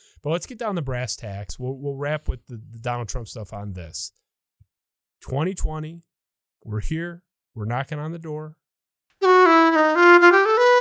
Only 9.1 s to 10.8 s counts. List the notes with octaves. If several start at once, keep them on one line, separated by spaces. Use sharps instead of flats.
G4
F#4
E4
E4
D#4
F4
F4
G4
A4
B4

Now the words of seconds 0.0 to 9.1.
But let's get down to brass tacks. We'll we'll wrap with the, the Donald Trump stuff on this. 2020, we're here. We're knocking on the door.